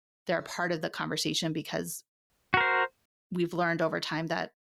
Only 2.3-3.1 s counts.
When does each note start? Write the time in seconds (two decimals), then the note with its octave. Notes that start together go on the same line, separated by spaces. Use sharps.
2.54 F#4
2.57 A#4
2.61 C5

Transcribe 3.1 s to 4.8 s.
we've learned over time that